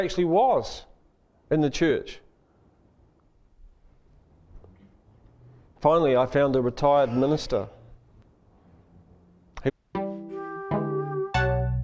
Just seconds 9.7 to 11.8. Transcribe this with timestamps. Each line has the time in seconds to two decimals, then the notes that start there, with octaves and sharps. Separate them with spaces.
9.95 E3 G3
10.31 G4
10.71 D3 E3 G#3
11.34 B1 C#5 F#5 A5